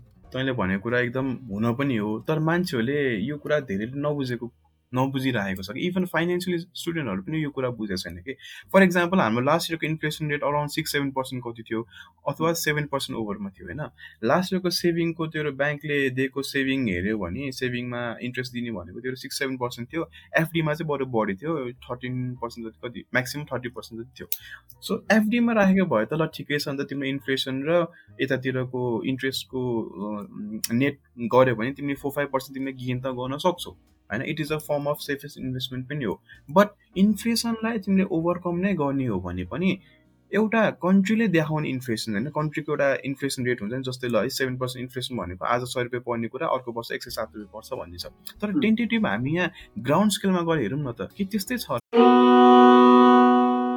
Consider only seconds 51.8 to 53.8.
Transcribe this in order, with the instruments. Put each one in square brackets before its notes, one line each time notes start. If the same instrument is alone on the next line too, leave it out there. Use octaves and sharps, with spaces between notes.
[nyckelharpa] B3 F#4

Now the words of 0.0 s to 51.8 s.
तैँले भनेको कुरा एकदम हुन पनि हो तर मान्छेहरूले यो कुरा धेरैले नबुझेको नबुझिरहेको छ इभन फाइनेन्सियली स्टुडेन्टहरू पनि यो कुरा बुझेको छैन कि? फर इक्जाम्पल हाम्रो last इयरको inflation rate around six seven percent कति थियो? अथवा सेभेन पर्सेन्ट ओभरमा थियो होइन? लास्ट इयरको सेभिङको त्यो ब्याङ्कले दिएको सेभिङ हेऱ्यो भने सेभिङमा इन्ट्रेस्ट दिने भनेको त्यो सिक्स सेभेन पर्सेन्ट थियो। एफडीमा चाहिँ बरु बढी थियो थर्टिन पर्सेन्ट जति कति म्याक्सिमम् थर्टी पर्सेन्ट जति थियो। सो एफडीमा राखेको भए त ल ठिकै छ अन्त तिम्रो इन्फ्लेसन र यतातिरको इन्ट्रेस्टको नेट गऱ्यो भने तिमीले फोर फाइभ पर्सेन्ट तिमीले गेन त गर्न सक्छौ। होइन it is a form of safest investment पनि हो. बट इन्फ्लेसनलाई तिमीले ओभरकम नै गर्ने हो भने पनि एउटा कन्ट्रीले देखाउने इन्फ्लेसन होइन कन्ट्रीको एउटा इन्फ्लेसन रेट हुन्छ नि जस्तै ल है सेभेन पर्सेन्ट इन्फ्लेसन भनेको आज सय रुपियाँ पर्ने कुरा अर्को वर्ष एक सय सात रुपियाँ पर्छ भन्ने छ। तर टेन्टेटिभ हामी यहाँ ग्राउन्ड स्केलमा गएर हेरौँ न त के त्यस्तै छ